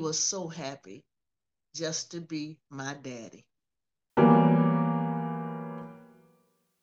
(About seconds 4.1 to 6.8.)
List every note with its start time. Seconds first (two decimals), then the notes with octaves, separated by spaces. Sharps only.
4.17 E3 F#3 G3 A#3 B3 A#4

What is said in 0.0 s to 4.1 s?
was so happy just to be my daddy